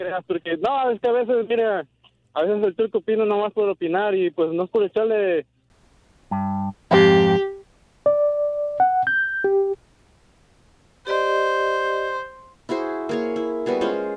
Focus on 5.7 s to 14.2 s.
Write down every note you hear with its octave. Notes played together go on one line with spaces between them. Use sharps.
G2
F2 G#2 C4 G4
D5
F#5
G6
G4
G4 C5 D5 D#5
E4 F#4 G#4 C5
A#3 G#4 C#5
E4
G3 B3 F#4 G#4
G#3 C#4 F4 C5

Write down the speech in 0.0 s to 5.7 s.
te creas, porque no, es que a veces, mira, a veces el turco opina nomás por opinar y pues no es por echarle